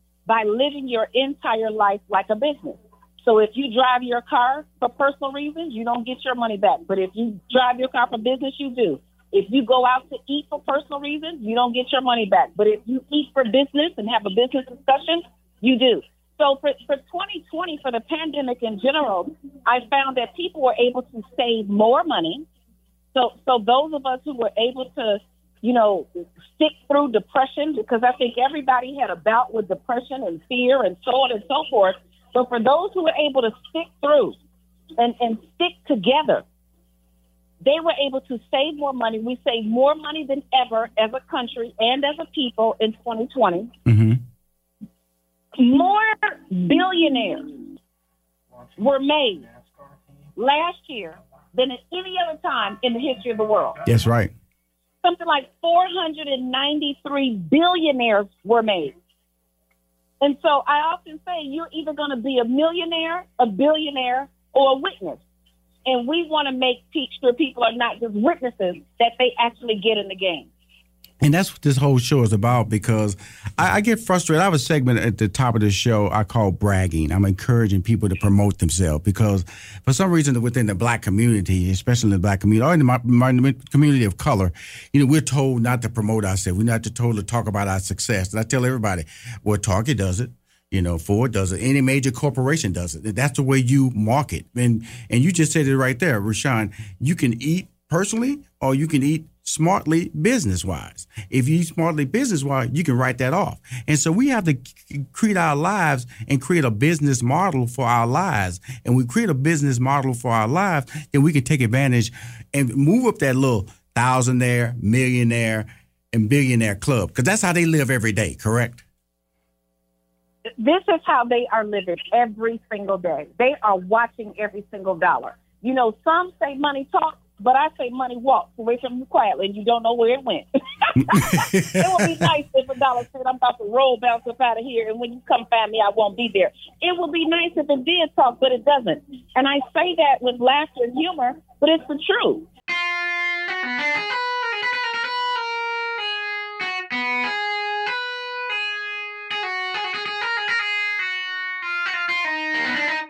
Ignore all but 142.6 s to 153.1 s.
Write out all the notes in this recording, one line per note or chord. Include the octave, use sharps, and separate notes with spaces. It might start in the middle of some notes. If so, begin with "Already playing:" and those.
F4
F#4
B3
D4
G#4
B4
A#4
G#4
B4
B4
A#4
A#4
B4
A#4
G#4
F#4
B3
G#4
B4
G#4
G#4
F#4
G#4
F#4
G#4
G#4
A#4
G#4
A#4
G#4
F#4
F4
F#4
F4
F4
D#4
A#3
B3
D4
D#4